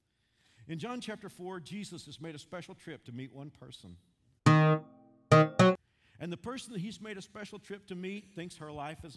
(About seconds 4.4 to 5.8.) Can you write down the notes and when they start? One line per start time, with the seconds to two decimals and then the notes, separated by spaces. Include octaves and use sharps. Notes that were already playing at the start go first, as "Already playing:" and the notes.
4.46 D#3
5.32 D#3
5.59 F#3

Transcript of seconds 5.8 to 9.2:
And the person that he's made a special trip to meet thinks her life is